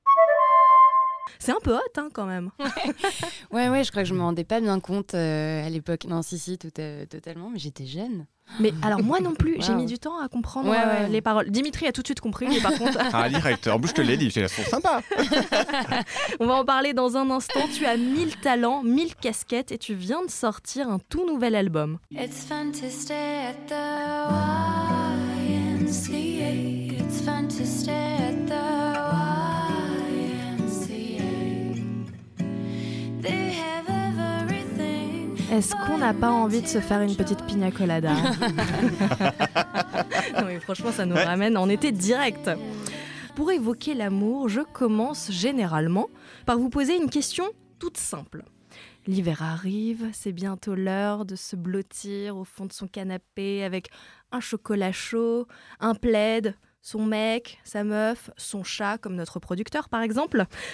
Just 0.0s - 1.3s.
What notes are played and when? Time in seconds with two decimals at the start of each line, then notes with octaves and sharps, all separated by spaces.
0.06 C#6
0.17 E5
0.27 D5
0.37 C6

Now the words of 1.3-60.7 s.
C'est un peu hot, hein, quand même. ouais, ouais, je crois que je me rendais pas bien compte euh, à l'époque. Non, si, si, tout, euh, totalement, mais j'étais jeune. Mais alors moi non plus, j'ai mis du temps à comprendre euh, les paroles. Dimitri a tout de suite compris, mais par contre... Ah, direct, en plus je te l'ai dit, c'est la sont sympa. On va en parler dans un instant. Tu as 1000 talents, 1000 casquettes et tu viens de sortir un tout nouvel album. It's fun to stay at the YMCA. It's fun to stay at the YMCA. They have est-ce qu'on n'a pas envie de se faire une petite pina colada Non mais franchement, ça nous ramène en été direct. Pour évoquer l'amour, je commence généralement par vous poser une question toute simple. L'hiver arrive, c'est bientôt l'heure de se blottir au fond de son canapé avec un chocolat chaud, un plaid, son mec, sa meuf, son chat, comme notre producteur par exemple.